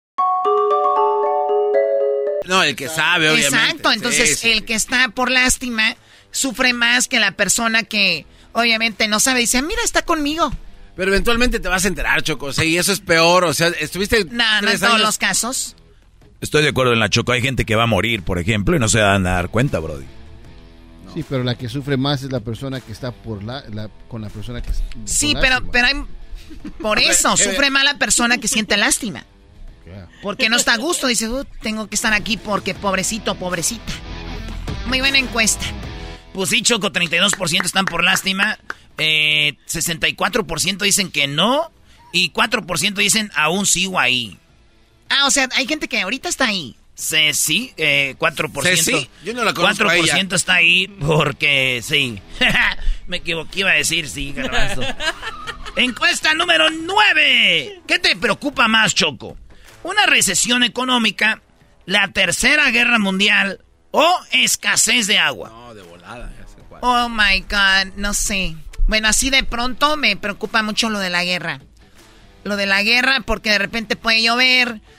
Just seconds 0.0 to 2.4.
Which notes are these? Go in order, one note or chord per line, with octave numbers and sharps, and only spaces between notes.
F#5 C#6
G#4 D6
D6
D5 F#5 D6
C#6
G#4 A5
D5 F#5
G#4
C#5 E5
G#4
D5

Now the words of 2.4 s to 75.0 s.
No, el que sabe, obviamente. Exacto, entonces el que está por lástima sufre más que la persona que obviamente no sabe. Dice, mira, está conmigo. Pero eventualmente te vas a enterar, Choco. y eso es peor. O sea, estuviste. No, no en todos los casos. Estoy de acuerdo en la Choco. Hay gente que va a morir, por ejemplo, y no se van a dar cuenta, Brody. Sí, pero la que sufre más es la persona que está por la, con la persona que Sí, pero pero hay, por eso sufre más la persona que siente lástima. Porque no está a gusto, dice, uh, tengo que estar aquí porque pobrecito, pobrecita. Muy buena encuesta. Pues sí, Choco, 32% están por lástima, eh, 64% dicen que no y 4% dicen aún sigo ahí. Ah, o sea, hay gente que ahorita está ahí. Sí, eh, 4%. Sí, yo no la conozco 4% está ahí porque sí. Me equivoqué, iba a decir sí, Encuesta número 9. ¿Qué te preocupa más, Choco? ¿Una recesión económica, la tercera guerra mundial o escasez de agua? No, de volada. Oh my God, no sé. Bueno, así de pronto me preocupa mucho lo de la guerra. Lo de la guerra porque de repente puede llover